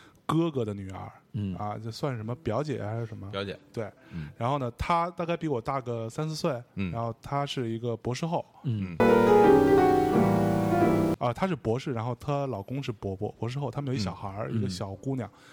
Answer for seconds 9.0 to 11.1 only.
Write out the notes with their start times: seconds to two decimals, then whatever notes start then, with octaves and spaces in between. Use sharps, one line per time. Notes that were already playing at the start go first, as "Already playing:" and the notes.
Already playing: A#2 G3 A#3 A4 B4
9.09 A#4
9.27 G#4
9.44 F#2 D#3 G#3 G4
9.67 G4
9.78 F#4
10.12 A2 E3 G3 A#3
10.71 F4
10.81 G#2 E3 G3 A#3 E4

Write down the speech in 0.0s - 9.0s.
哥哥的女儿，嗯。啊，就算什么表姐还是什么？表姐，对，然后呢，她大概比我大个三四岁，嗯。然后她是一个博士后，嗯。